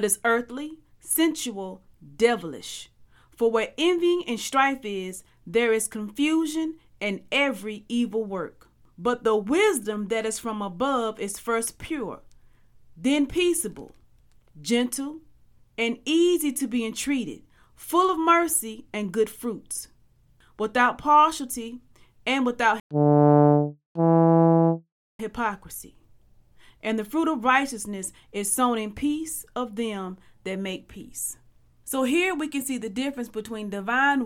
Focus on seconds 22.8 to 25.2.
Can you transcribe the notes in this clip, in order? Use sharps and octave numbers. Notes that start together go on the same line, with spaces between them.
D3
E3